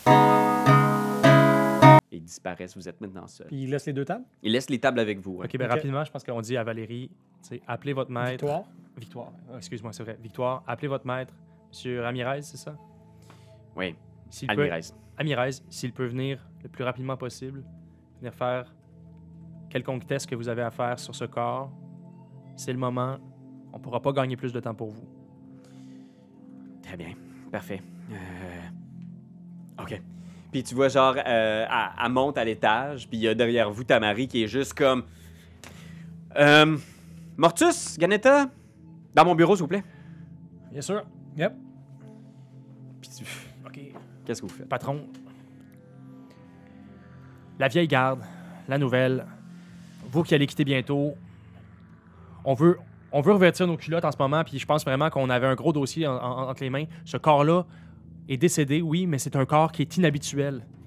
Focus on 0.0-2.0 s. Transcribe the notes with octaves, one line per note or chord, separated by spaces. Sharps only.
C#3 G#3 B3 D#4
C#3 G#3
C#3 G#3 C#4 E4
C#3 G#3 D#4 F#4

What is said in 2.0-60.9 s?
et ils disparaissent. Vous êtes maintenant seul. Puis il laisse les deux tables? Il laisse les tables avec vous. hein. Ok, ben Ok. rapidement, je pense qu'on dit à Valérie, tu sais, appelez votre maître. Victoire? Victoire. Excuse-moi, c'est vrai. Victoire, appelez votre maître, Monsieur Ramirez, c'est ça? Oui, S'il peut-. Amirez, s'il peut venir le plus rapidement possible, venir faire quelconque test que vous avez à faire sur ce corps, c'est le moment. On pourra pas gagner plus de temps pour vous. Très bien. Parfait. Euh, OK. Puis tu vois, genre, euh, elle, elle monte à l'étage, puis il y a derrière vous ta Marie qui est juste comme. Euh, Mortus, Ganetta, dans mon bureau, s'il vous plaît. Bien sûr. Yep. Puis tu- OK. Qu'est-ce que vous faites? Patron. La vieille garde, la nouvelle, vous qui allez quitter bientôt, on veut, on veut revêtir nos culottes en ce moment, puis je pense vraiment qu'on avait un gros dossier en- en- entre les mains. Ce corps-là est décédé, oui, mais c'est un corps qui est inhabituel.